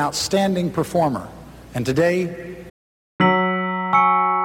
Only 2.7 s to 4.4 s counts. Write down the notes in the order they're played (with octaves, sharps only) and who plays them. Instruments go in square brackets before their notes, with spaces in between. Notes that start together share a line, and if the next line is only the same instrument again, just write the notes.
[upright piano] F#3 [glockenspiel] E6 B6 F#7
[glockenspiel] G#5 C#6 E6 C#7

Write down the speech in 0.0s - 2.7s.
outstanding performer. And today,